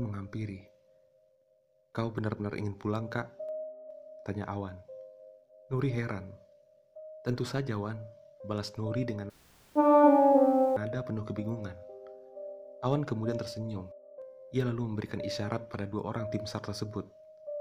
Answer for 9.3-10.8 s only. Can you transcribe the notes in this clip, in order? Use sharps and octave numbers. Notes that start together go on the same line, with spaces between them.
D4
C#4
C4